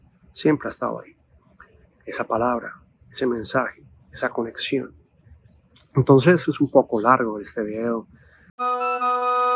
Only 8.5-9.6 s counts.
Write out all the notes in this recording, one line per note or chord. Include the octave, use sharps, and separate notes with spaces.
B3 D#6
E6
B3 D#6
D#6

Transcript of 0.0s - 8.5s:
siempre ha estado ahí. Esa palabra, ese mensaje, esa conexión. Entonces es un poco largo este video,